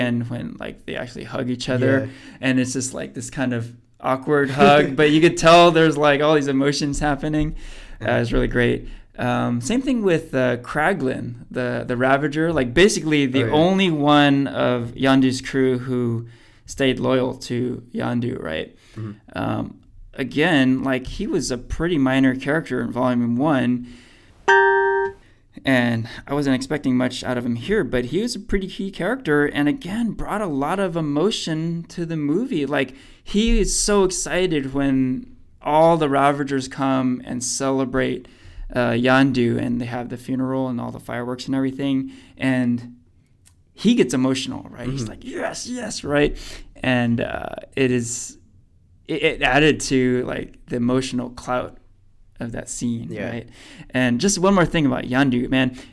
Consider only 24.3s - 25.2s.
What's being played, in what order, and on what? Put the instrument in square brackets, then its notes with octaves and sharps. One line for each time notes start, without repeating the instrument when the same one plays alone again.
[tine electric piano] G4 A#5 G6 A6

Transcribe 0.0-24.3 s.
end when like they actually hug each other Yeah. and it's just like this kind of awkward hug but you could tell there's like all these emotions happening uh, it's really great um, same thing with uh, Kraglin, the the Ravager. Like basically the Oh, yeah. only one of Yondu's crew who stayed loyal to Yondu, right? Mhm. Um, again, like he was a pretty minor character in Volume One,